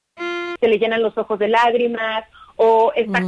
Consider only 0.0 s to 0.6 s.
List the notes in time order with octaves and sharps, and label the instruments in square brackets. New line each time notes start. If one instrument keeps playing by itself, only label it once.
[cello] F4